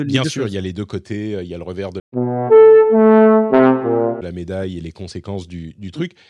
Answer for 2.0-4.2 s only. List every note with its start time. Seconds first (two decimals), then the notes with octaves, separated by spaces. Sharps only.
2.15 B2
2.50 A4
2.92 A3
3.51 C3
3.83 A#2